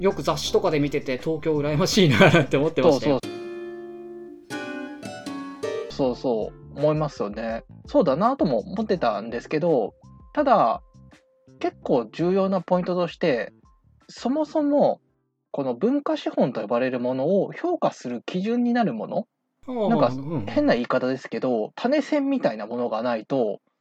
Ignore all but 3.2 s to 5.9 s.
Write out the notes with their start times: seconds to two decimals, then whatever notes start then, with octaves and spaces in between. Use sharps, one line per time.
3.23 D2 F4
4.50 C4 D4 F#4 G#5
5.03 E5 F#5
5.26 F#3 C#4
5.63 G4 A4 A#4 D5 D#5